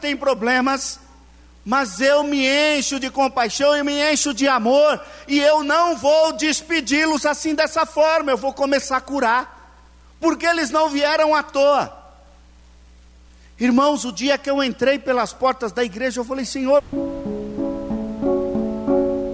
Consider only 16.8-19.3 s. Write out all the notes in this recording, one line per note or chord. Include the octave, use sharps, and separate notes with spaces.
C#4 E4
G#3
C#4 E4
A3
C#4 F#4
A3
C#4 F#4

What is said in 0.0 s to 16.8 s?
têm problemas mas eu me encho de compaixão e me encho de amor, e eu não vou despedi-los assim dessa forma, eu vou começar a curar, porque eles não vieram à toa. Irmãos, o dia que eu entrei pelas portas da igreja, eu falei: Senhor,